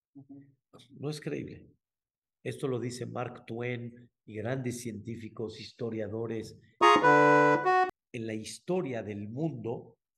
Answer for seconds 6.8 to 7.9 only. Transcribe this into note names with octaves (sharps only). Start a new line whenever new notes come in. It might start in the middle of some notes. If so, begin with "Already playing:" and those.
F4 G#4 A#5 C#6 D#6
D3 B4
F#4